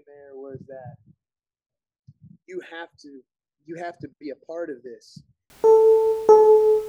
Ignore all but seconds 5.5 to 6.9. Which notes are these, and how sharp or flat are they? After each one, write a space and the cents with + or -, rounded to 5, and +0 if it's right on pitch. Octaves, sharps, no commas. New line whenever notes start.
A4 +10
A4 -35